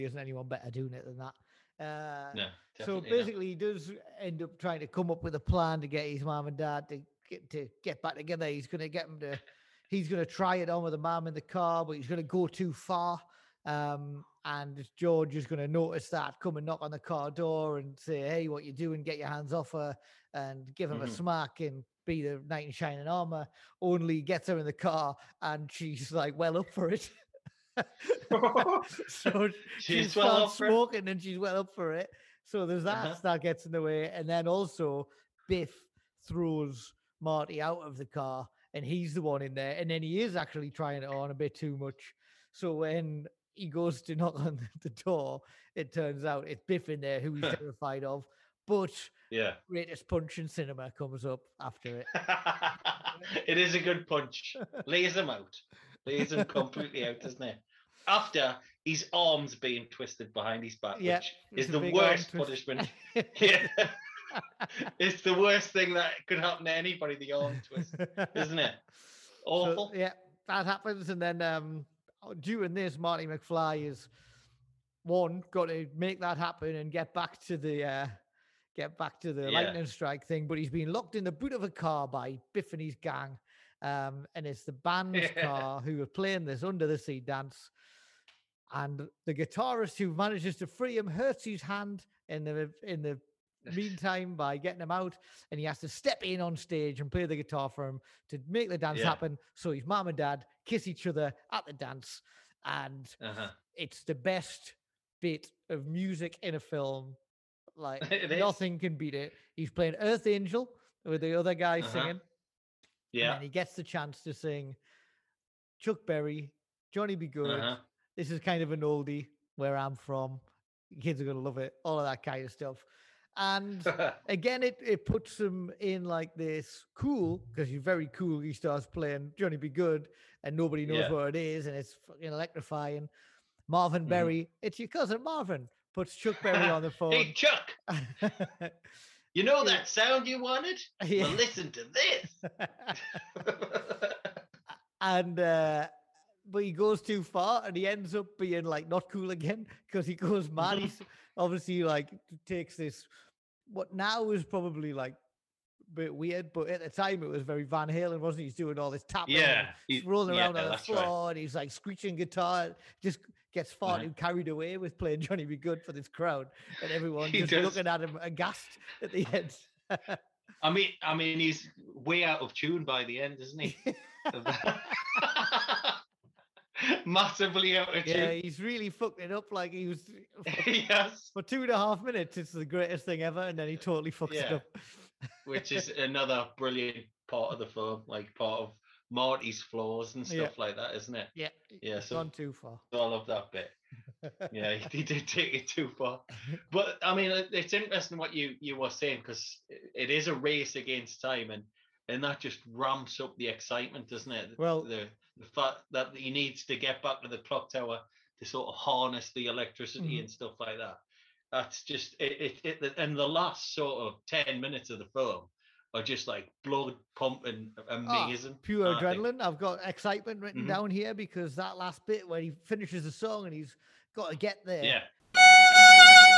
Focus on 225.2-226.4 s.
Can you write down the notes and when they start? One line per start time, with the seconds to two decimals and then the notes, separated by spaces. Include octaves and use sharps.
225.36 F#5
225.74 F#5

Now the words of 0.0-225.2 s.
isn't anyone better doing it than that. Uh, No. so definitely not. basically, he does end up trying to come up with a plan to get his mom and dad to get to get back together. He's going to get them to. He's going to try it on with the mom in the car, but he's going to go too far. Um, and George is going to notice that, come and knock on the car door and say, "Hey, what you doing? Get your hands off her!" and give him a Mhm. smack and be the knight in shining armor. Only gets her in the car, and she's like, "Well up for it." so she She's well starts up for it. smoking, and she's well up for it. So there's that Uh-huh. that gets in the way, and then also Biff throws Marty out of the car, and he's the one in there, and then he is actually trying it on a bit too much. So when he goes to knock on the door, it turns out it's Biff in there who he's terrified of. But Yeah. greatest punch in cinema comes up after it. it is a good punch. Lays him out. Lays him completely out, doesn't it? After his arms being twisted behind his back, Yeah, which is the worst punishment. yeah. it's the worst thing that could happen to anybody, the arm twist, isn't it? Awful. So, yeah, that happens, and then um, during this, Marty McFly is one got to make that happen and get back to the uh, get back to the Yeah. lightning strike thing. But he's been locked in the boot of a car by Biff and his gang, um, and it's the band's Yeah. car who are playing this under the sea dance. And the guitarist who manages to free him hurts his hand in the in the meantime by getting him out, and he has to step in on stage and play the guitar for him to make the dance Yeah. happen. So his mom and dad kiss each other at the dance, and Uh-huh. it's the best bit of music in a film Like nothing can beat it. He's playing Earth Angel with the other guy Uh-huh. singing. Yeah. then he gets the chance to sing Chuck Berry, Johnny B. Goode. Uh-huh. This is kind of an oldie where I'm from. Kids are gonna love it, all of that kind of stuff. And again, it it puts him in like this cool because he's very cool. He starts playing Johnny B. Goode, and nobody knows Yeah. what it is, and it's fucking electrifying. Marvin Mhm. Berry, it's your cousin Marvin, puts Chuck Berry on the phone. hey. Chuck, you know that sound you wanted? Yeah. Well, listen to this. and uh but he goes too far and he ends up being like not cool again because he goes mad. He's obviously like takes this what now is probably like a bit weird, but at the time it was very Van Halen, wasn't he? He's doing all this tapping, Yeah, he's he- rolling around yeah, on the that's right. floor, and he's like screeching guitar, just gets far Uh-huh. too carried away with playing Johnny B. Goode for this crowd, and everyone He just does. looking at him aghast at the end. I mean, I mean, he's way out of tune by the end, isn't he? Massively out of jail. yeah, he's really fucked it up. Like he was yes, for two and a half minutes. It's the greatest thing ever, and then he totally fucks it up. which is another brilliant part of the film, like part of Marty's flaws and Yeah. stuff like that, isn't it? Yeah, Yeah, so- gone too far. I love that bit. Yeah, he did take it too far. But I mean, it's interesting what you you were saying because it is a race against time, and and that just ramps up the excitement, doesn't it? Well- the the fact that he needs to get back to the clock tower to sort of harness the electricity Mhm. and stuff like that. That's just it, it, it. And the last sort of ten minutes of the film are just like blood pumping, amazing. Ah, pure they? adrenaline. I've got excitement written Mhm. down here because that last bit where he finishes the song and he's got to get there, Yeah,